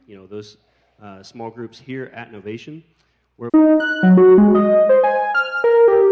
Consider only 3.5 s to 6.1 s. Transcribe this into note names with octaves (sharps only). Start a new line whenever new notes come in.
D#4
F#6
F#3
F#4
G#3
D#5
C5
G#5
F6
A#4
G4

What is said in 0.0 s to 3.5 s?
you know those uh, small groups here at Novation where